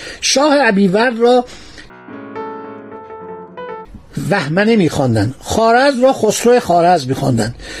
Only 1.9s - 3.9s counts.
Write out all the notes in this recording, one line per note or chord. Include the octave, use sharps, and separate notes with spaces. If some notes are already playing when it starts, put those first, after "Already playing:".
Already playing: B1
A2 G#3 C#4
B1 A4
A2 G#3 C#4
F#1 A4
A4
F#2 F3 A3
A4
F#1
B4
A4